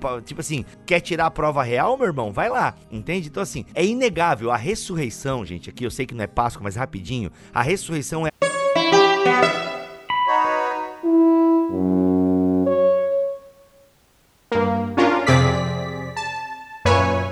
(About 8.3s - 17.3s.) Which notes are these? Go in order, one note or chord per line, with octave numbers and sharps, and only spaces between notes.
C#5
E4
G4
B3
E5
B5
D#4 F#4 C#5
B4
E4
F#2
C#5
G2 A#3
C#4 D4 F4 A#4
F2 C3 C4 G#4 D5 B6
A5
F#2 A#2 B4 C#5 E5 G#5